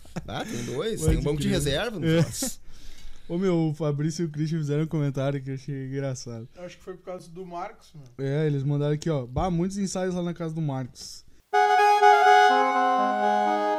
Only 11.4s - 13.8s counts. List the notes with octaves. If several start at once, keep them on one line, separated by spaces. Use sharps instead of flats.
G#4 F#5
F#5
G#4 G#5
G#4 F#5
F5
G#4 F#5
C4
C4
G#3
G#4
D#4